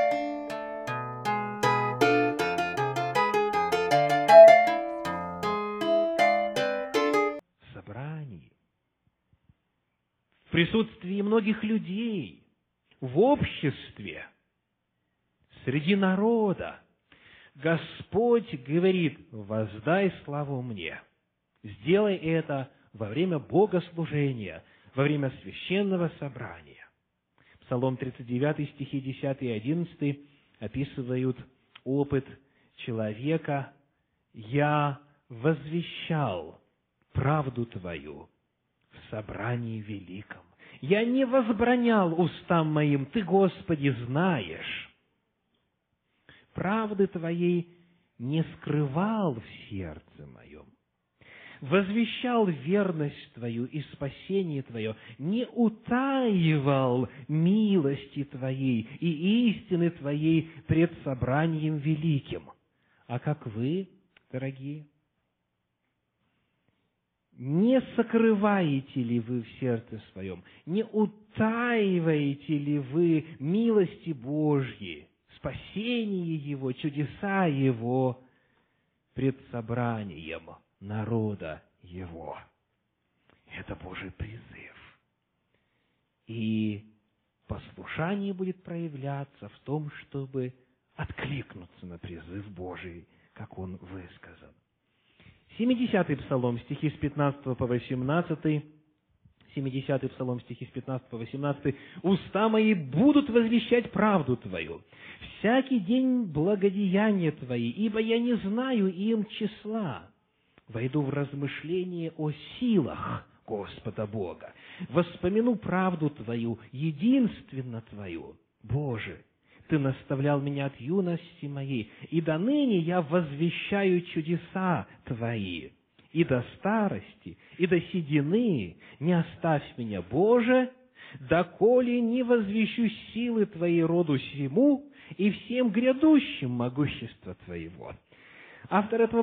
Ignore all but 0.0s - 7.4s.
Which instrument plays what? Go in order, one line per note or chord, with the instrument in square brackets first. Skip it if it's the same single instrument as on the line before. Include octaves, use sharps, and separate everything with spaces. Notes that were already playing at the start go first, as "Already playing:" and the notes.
Already playing: [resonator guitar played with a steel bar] A3 D5 F5
D4
A3
B2
G#3
B2 G#4 B4
D4 F4 A4
F2 F4 A4
F4
C3 G#4
F4 A4
G#3 G#4 B4
G#4
F2 G#4
F4 A4
D3 D5 F5
D5 F5
A3 E5 G#5
D5 F5
E4
F2
G#3
E4
G#3 D5 F5
C4 B4 D5
D4 F4 A4
G#4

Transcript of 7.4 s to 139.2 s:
в собрании, в присутствии многих людей, в обществе, среди народа. Господь говорит, воздай славу мне. Сделай это во время богослужения, во время священного собрания. Псалом 39, стихи 10 и 11 описывают опыт человека. «Я возвещал правду Твою в собрании великом. Я не возбранял устам моим, Ты, Господи, знаешь. Правды Твоей не скрывал в сердце моем возвещал верность Твою и спасение Твое, не утаивал милости Твоей и истины Твоей пред собранием великим. А как вы, дорогие, не сокрываете ли вы в сердце своем, не утаиваете ли вы милости Божьи, спасение Его, чудеса Его пред собранием– народа его. Это Божий призыв. И послушание будет проявляться в том, чтобы откликнуться на призыв Божий, как он высказан. 70-й псалом, стихи с 15 по 18, 70-й псалом, стихи с 15 по 18. «Уста мои будут возвещать правду Твою, всякий день благодеяния Твои, ибо я не знаю им числа. Войду в размышление о силах Господа Бога, воспомяну правду Твою, единственно Твою. Боже, Ты наставлял меня от юности моей, и до ныне я возвещаю чудеса Твои» и до старости, и до седины не оставь меня, Боже, доколе не возвещу силы Твоей роду сему и всем грядущим могущества Твоего». Автор этого